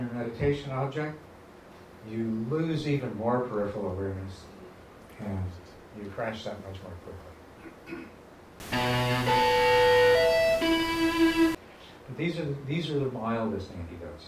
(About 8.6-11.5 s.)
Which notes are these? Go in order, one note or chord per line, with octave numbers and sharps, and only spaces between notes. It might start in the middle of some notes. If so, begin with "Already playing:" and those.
B2
B4 A5
E5
E4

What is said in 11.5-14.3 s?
But these are the, these are the mildest antidotes.